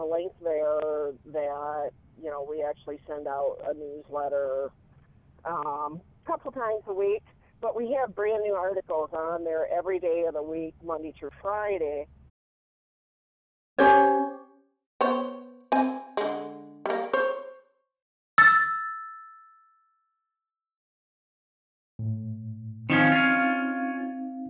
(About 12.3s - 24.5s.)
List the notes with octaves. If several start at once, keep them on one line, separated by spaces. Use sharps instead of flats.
C#4 G4 C5 C#5
B3 C5 C#5
C4 G#5
D3 G#3
G3 A#3
C5 C#5
E6 A6
A2
D#3 F3 C4 C#4 D#4 F5
C#4 F4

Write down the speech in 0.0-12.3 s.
link there that, you know, we actually send out a newsletter um, a couple times a week. But we have brand new articles on there every day of the week, Monday through Friday.